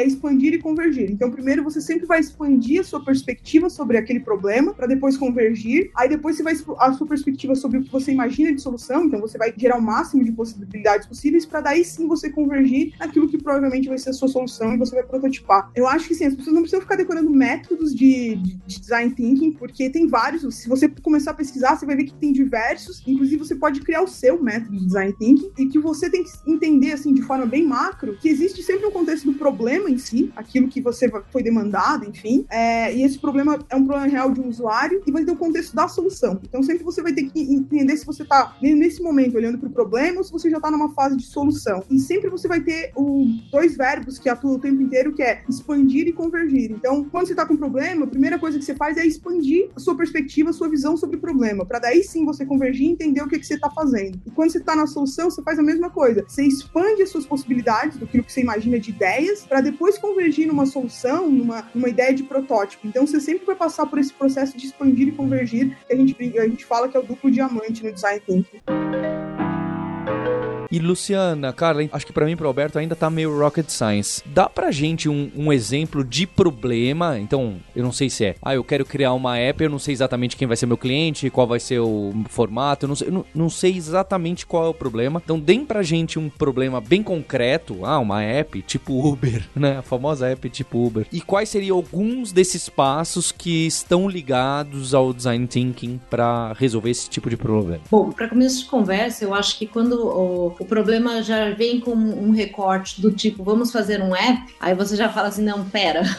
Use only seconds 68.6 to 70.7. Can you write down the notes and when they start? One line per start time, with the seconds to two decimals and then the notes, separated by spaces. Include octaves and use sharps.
68.68 D#3 G3 D#4 C5
68.93 C5
69.03 D#5
69.38 G2 E3 B3
70.07 B2 A3 D#4 C5
70.26 B4
70.42 A4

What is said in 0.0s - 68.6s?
expandir e convergir. Então, primeiro você sempre vai expandir a sua perspectiva sobre aquele problema, para depois convergir. Aí depois você vai a sua perspectiva sobre o que você imagina de solução, então você vai gerar o máximo de possibilidades possíveis, para daí sim você convergir naquilo que provavelmente vai ser a sua solução e você vai prototipar. Eu acho que sim, as pessoas não precisam ficar decorando métodos de, de, de design thinking, porque tem vários. Se você começar a pesquisar, você vai ver que tem diversos. Inclusive, você pode criar o seu método de design thinking e que você tem que entender, assim, de forma bem macro, que existe sempre um contexto do problema em si, aquilo que você foi demandado, enfim. É, e esse problema é um problema real de um usuário e vai ter o contexto da solução. Então, sempre você vai ter que entender se você está nesse momento olhando para o problema ou se você já está numa fase de solução. E sempre você vai ter o, dois verbos que atuam o tempo inteiro, que é expandir e convergir. Então, quando você está com um problema, a primeira coisa que você faz é expandir a sua perspectiva, a sua visão sobre o problema, para daí sim você convergir e entender o que, que você está fazendo. E quando você está na solução, você faz a mesma coisa. Você expande as suas possibilidades do que você imagina de ideias, para depois convergir numa solução, numa, numa ideia de protótipo. Então, você sempre vai passar por esse processo de expandir e convergir, que a gente, a gente fala que é o duplo diamante no design thinking.